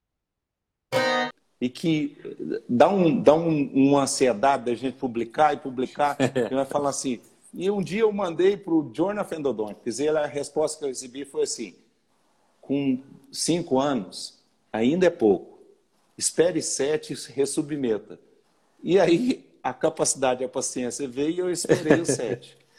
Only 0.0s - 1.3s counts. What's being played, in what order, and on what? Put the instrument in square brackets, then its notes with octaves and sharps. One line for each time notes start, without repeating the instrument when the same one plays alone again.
[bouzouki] D#3 B3 D#4 [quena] C5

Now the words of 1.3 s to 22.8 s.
e que dá, um, dá um, uma ansiedade da gente publicar e publicar. Ele vai falar assim. E um dia eu mandei para o Jornal Fendodontics e a resposta que eu recebi foi assim: com cinco anos, ainda é pouco. Espere sete e resubmeta. E aí a capacidade e a paciência veio e eu esperei os sete.